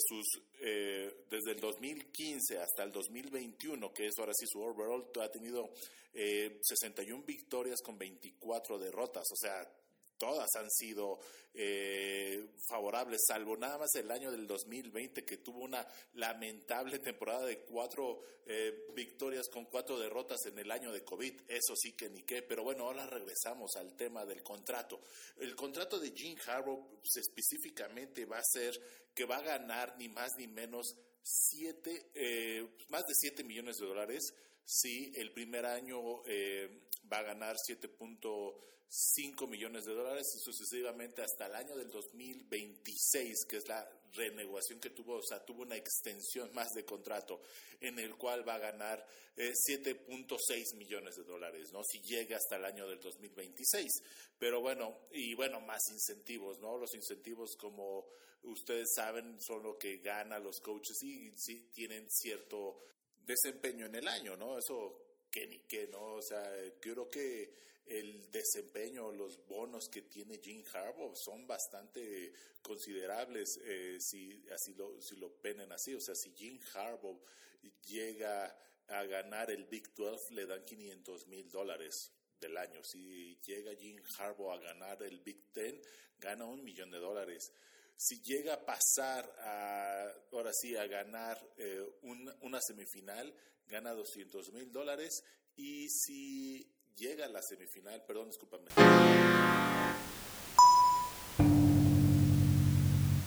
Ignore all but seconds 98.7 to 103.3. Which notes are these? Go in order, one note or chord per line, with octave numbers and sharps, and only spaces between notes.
B2 F3 G#3 D4 F4 G#4
B5
F#1 G#2 D4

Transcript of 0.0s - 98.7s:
sus desde el 2015 hasta el 2021, que es ahora sí su overall, ha tenido 61 victorias con 24 derrotas. O sea, todas han sido eh, favorables, salvo nada más el año del 2020, que tuvo una lamentable temporada de cuatro eh, victorias con cuatro derrotas en el año de COVID. Eso sí que ni qué. Pero bueno, ahora regresamos al tema del contrato. El contrato de Jim Harbaugh pues, específicamente va a ser que va a ganar ni más ni menos siete, eh, más de 7 millones de dólares si el primer año va a ganar 7.5 millones de dólares y sucesivamente hasta el año del 2026, que es la renegociación que tuvo, o sea, tuvo una extensión más de contrato en el cual va a ganar 7.6 eh, millones de dólares, ¿no? Si llega hasta el año del 2026. Pero bueno, y bueno, más incentivos, ¿no? Los incentivos, como ustedes saben, son lo que ganan los coaches y, tienen cierto desempeño en el año, ¿no? Eso que ni que, ¿no? O sea, creo que el desempeño, los bonos que tiene Jim Harbaugh son bastante considerables eh, si así lo, si lo penen así. O sea, si Jim Harbaugh llega a ganar el Big 12, le dan 500 mil dólares del año. Si llega Jim Harbaugh a ganar el Big Ten, gana un millón de dólares si llega a pasar a, ahora sí, a ganar eh, una semifinal, gana 200 mil dólares. Y si llega a la semifinal, perdón, discúlpame,